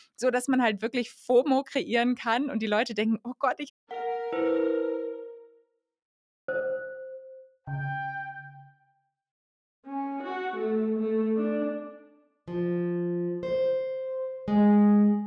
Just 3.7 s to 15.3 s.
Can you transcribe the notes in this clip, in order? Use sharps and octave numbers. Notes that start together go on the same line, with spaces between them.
A#4 F#5
E4 B4 C5
C5
C#3 G5
C#4
F#4
A3
A3
D4
F3
C5
G#3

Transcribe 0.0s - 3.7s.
so dass man halt wirklich FOMO kreieren kann und die Leute denken, oh Gott, ich